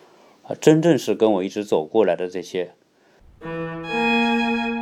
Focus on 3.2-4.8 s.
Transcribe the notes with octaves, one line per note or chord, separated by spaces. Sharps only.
E3
A#3 G#5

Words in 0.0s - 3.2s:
啊，真正是跟我一直走过来的这些